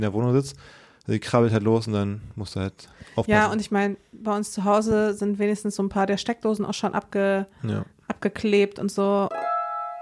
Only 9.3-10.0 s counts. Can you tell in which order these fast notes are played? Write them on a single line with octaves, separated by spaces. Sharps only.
E5 G#5 E6 F5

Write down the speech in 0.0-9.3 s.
in der Wohnung sitzt. Sie krabbelt halt los und dann musst du halt aufpassen. ja, und ich meine, bei uns zu Hause sind wenigstens so ein paar der Steckdosen auch schon abge, ja. abgeklebt und so.